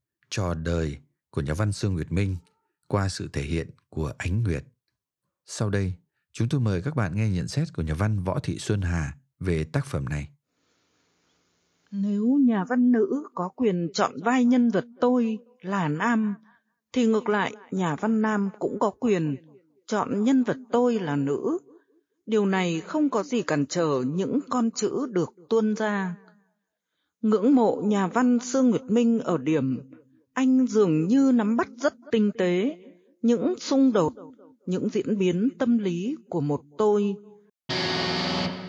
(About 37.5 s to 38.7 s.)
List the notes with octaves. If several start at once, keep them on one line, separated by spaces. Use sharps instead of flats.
E2 F#3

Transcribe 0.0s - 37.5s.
Trò đời của nhà văn Sương Nguyệt Minh qua sự thể hiện của Ánh Nguyệt. Sau đây, chúng tôi mời các bạn nghe nhận xét của nhà văn Võ Thị Xuân Hà về tác phẩm này. Nếu nhà văn nữ có quyền chọn vai nhân vật tôi là nam, thì ngược lại nhà văn nam cũng có quyền chọn nhân vật tôi là nữ. Điều này không có gì cản trở những con chữ được tuôn ra. Ngưỡng mộ nhà văn Sương Nguyệt Minh ở điểm, anh dường như nắm bắt rất tinh tế những xung đột, những diễn biến tâm lý của một tôi,